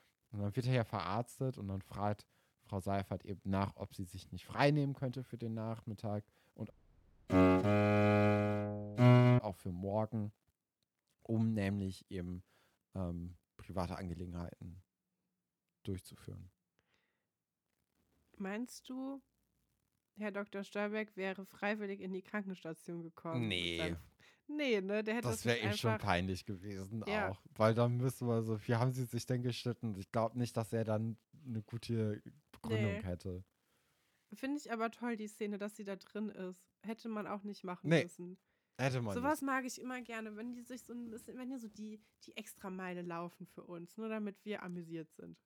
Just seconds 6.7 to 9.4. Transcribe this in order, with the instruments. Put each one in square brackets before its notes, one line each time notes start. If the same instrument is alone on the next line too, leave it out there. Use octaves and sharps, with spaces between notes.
[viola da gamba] F#2
G#2
B2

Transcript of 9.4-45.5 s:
auch für morgen, um nämlich eben ähm, private Angelegenheiten durchzuführen. Meinst du, Herr Dr. Stolberg wäre freiwillig in die Krankenstation gekommen? Nee. Nee, ne? Der hätte Das das wäre nicht ihm schon peinlich gewesen Ja. auch. Weil dann müssen wir so, wie haben sie sich denn geschnitten? Ich glaube nicht, dass er dann eine gute Begründung Nee. hätte. Finde ich aber toll, die Szene, dass sie da drin ist. Hätte man auch nicht machen Nee, müssen. Hätte man Sowas mag ich immer gerne, wenn die sich so ein bisschen, wenn die so die, die extra Meile laufen für uns, nur damit wir amüsiert sind.